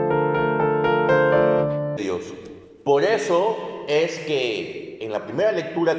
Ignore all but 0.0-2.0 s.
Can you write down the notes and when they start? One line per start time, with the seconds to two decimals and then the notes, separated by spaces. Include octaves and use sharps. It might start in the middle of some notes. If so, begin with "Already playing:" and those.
Already playing: D3 F3 A3 A4 C5
0.10 D3 A#4
0.34 F3 A3 A#4
0.60 D3 A4
0.84 F3 A3 A#4
1.09 D3 C5
1.32 F3 A3 D5
1.58 D3